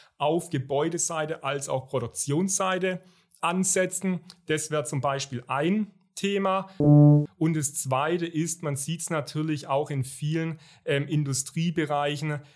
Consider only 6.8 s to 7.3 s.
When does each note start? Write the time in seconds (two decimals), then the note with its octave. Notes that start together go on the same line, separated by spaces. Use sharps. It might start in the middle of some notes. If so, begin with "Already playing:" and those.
Already playing: D3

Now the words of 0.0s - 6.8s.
auf Gebäudeseite als auch Produktionsseite ansetzen. Das wäre zum Beispiel ein Thema.